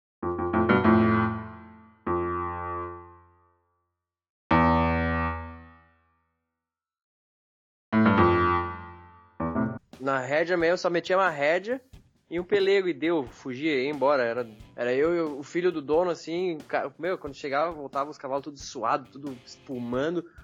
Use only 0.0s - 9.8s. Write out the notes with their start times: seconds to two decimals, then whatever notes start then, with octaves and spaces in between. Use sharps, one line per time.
0.22 F2
0.38 F2
0.53 F2 A2
0.69 G2 B2
0.84 F2 A2
2.07 F2
4.51 E2
7.93 A2
8.06 G2
8.17 F2
9.40 E2
9.55 A2 C3